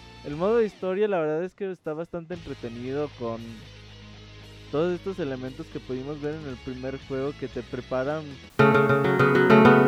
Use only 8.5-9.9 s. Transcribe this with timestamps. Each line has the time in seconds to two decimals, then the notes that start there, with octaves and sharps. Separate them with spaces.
8.59 C#3 A3
8.74 C#3
8.89 C#3
9.04 F#3
9.19 C#3 B3
9.35 F#3
9.50 C#3 A3
9.65 C#3 B3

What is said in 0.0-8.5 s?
El modo de historia la verdad es que está bastante entretenido con todos estos elementos que pudimos ver en el primer juego que te preparan,